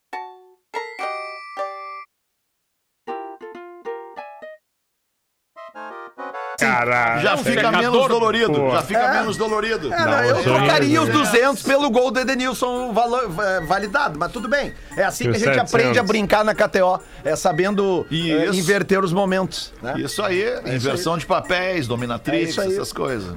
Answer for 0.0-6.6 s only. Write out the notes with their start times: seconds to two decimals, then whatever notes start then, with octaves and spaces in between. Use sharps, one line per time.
0.13 F#4 A5
0.74 A4 A#4 A#5 B6 C7
0.99 F#4 G4 D#5 D6 D7
1.57 G4 D5
3.07 E4 F4 G4 A#4
3.41 F4 A4
3.55 F4
3.85 F4 G4 A#4
4.16 D5 E5 G#5
4.42 D#5
5.57 D#5 E5 C6
5.75 A3 D#4 C5 G#5 F6
5.90 F4 G4 A#4 D#5
6.18 C4 C#4 F#4 B4 D#5
6.33 A4 B4 C#5 F5 F#5